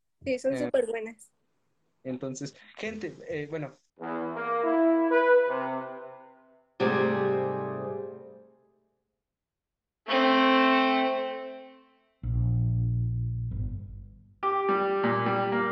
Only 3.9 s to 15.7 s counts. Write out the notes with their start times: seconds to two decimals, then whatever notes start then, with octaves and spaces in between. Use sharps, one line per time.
4.00 E2
4.35 A#3
4.64 E4
5.11 B4
5.48 C3
6.80 G#2 C3 G3 A3 C4 G#4
10.08 A3 C4
12.23 A#1
13.51 G1
14.43 G4
14.69 G3
15.03 A#2
15.26 G3
15.52 A#3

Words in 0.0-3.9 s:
Sí, son Eh, súper buenas. Entonces, gente, eh, bueno,